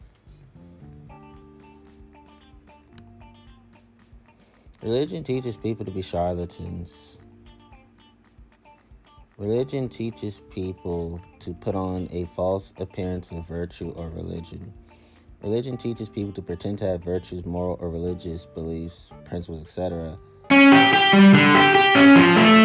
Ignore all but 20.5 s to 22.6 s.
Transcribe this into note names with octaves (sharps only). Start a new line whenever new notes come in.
C#4
G4
G4
G3
D3
G4
G4
C#4
F3
A3